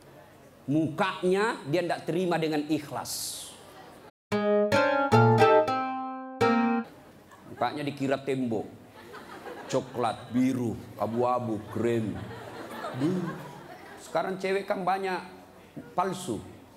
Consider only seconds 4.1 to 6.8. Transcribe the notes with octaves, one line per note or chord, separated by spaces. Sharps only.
G#3
C#4 D4 C5
A#2 A4 F5
D#4 G4 A4
C4
A#3 C4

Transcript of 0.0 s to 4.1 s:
Mukanya dia tidak terima dengan ikhlas.